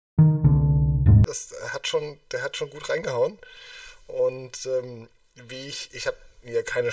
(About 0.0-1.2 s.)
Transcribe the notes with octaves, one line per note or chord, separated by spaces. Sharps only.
D#3
C2 D3
D#1 G#2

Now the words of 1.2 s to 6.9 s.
das hat schon, der hat schon gut reingehauen. Und ähm, wie ich, ich habe ja keine